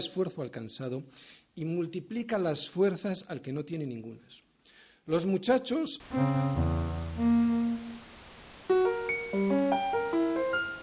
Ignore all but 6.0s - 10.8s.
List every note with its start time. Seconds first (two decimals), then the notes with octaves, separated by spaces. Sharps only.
6.12 C#3 C4
6.54 E2
7.18 A#3
8.70 F#4
8.85 A#4
9.09 C#7
9.33 G3
9.50 C#4
9.72 G5
9.93 A#4
10.13 E4
10.36 C5
10.53 F6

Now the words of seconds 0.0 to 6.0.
esfuerzo al cansado y multiplica las fuerzas al que no tiene ningunas. Los muchachos